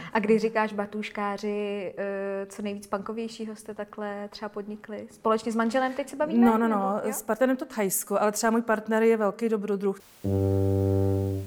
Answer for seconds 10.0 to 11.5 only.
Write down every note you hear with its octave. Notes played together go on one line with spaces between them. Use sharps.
G2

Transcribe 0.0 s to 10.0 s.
A když říkáš batuškáři, eh, co nejvíc pankovějšího jste takhle třeba podnikli? Společně s manželem teď se bavíme? No, no, no, nebo, s partnerem to Thajsko, ale třeba můj partner je velký dobrodruh,